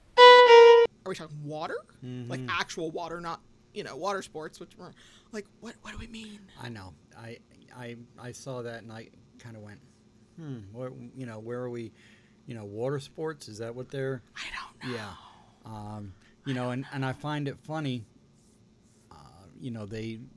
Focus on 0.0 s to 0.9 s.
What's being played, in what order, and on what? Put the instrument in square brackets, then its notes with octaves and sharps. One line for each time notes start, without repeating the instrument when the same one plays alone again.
[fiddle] B4
A#4